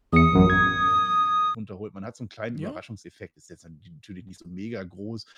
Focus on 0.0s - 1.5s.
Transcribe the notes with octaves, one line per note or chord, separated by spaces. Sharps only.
E2 D#6 C#7
A1 F#2
G#6